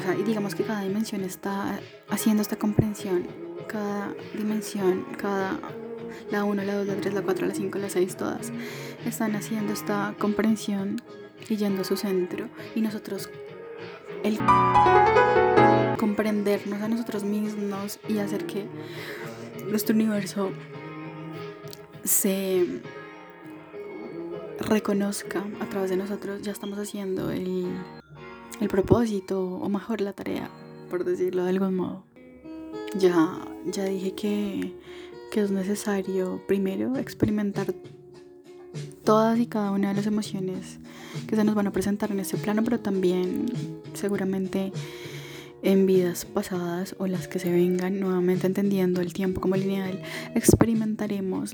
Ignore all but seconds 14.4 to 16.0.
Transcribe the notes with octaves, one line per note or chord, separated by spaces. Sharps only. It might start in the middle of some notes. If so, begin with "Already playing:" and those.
Already playing: B2 F#3 A3 C#4
B5 D6
G#5 B5
F#4
G#4
A4
G#4 B4
F#4 A4
B2 A3 C#4 E4 G#4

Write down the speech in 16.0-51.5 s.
comprendernos a nosotros mismos y hacer que nuestro universo se reconozca a través de nosotros, ya estamos haciendo el, el propósito o mejor la tarea, por decirlo de algún modo. Ya, ya dije que, que es necesario primero experimentar todas y cada una de las emociones que se nos van a presentar en este plano, pero también seguramente en vidas pasadas o las que se vengan, nuevamente entendiendo el tiempo como lineal, experimentaremos